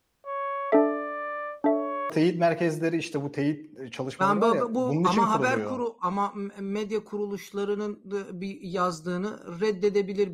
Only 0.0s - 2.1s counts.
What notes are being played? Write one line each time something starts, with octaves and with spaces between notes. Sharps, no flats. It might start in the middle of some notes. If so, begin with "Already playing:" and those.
C#5
D4 A4 D5 E5
D4 A4 C#5 E5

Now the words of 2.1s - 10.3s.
teyit merkezleri işte bu teyit çalışmaları ben, var ya, bu, bunun ama için haber kuru ama medya kuruluşlarının bir yazdığını reddedebilir